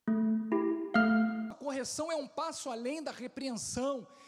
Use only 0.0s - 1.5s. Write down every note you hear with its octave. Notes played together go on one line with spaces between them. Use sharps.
A3
E4 G4
A3 F5 F6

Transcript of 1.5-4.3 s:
a correção é um passo além da repreensão,